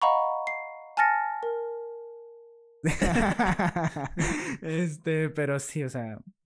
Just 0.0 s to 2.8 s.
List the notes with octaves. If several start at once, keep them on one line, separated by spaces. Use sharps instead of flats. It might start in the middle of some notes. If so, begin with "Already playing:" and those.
D#5 F5 F#5 A#5 B5 C#6
C7
G#5 A5 F6 A6 A#6 C#7
A#4